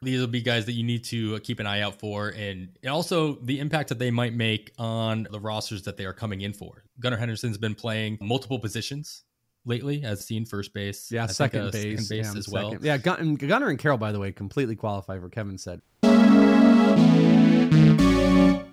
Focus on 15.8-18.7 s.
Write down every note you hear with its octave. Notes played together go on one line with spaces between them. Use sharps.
G#3 A#3 C#4 E5
E3 A3 B3 C#4
D#3 A3
A1 F#3 C#4 D5 C#6